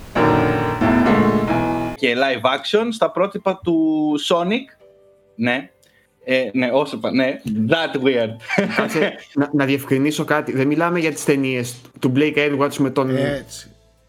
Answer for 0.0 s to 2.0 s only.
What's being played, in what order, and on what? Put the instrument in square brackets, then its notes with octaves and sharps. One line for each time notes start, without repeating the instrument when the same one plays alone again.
[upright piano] A#1 F#2 D3 D#3
E1 E2 A2
A#2 D3 G#3 A3
B1 E3 G#5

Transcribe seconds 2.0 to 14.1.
και live action στα πρότυπα του Sonic. Ναι. Ε, ναι, όσο πα- ναι, that weird. Κάτσε, να, να διευκρινίσω κάτι. Δεν μιλάμε για τις ταινίες του Blake Edwards με τον. έτσι